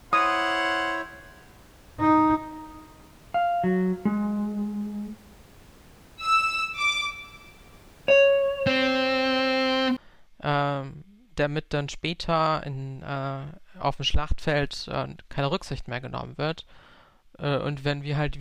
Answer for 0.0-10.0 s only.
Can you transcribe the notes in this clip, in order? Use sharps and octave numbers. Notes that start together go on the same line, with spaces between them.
E4 C5 C#5 F#5 D#6
D#4
F5
F#3
G#3
E6
D6
C#5
C4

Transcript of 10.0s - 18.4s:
ähm, damit dann später in, äh, auf dem Schlachtfeld äh, keine Rücksicht mehr genommen wird. Äh, und wenn wir halt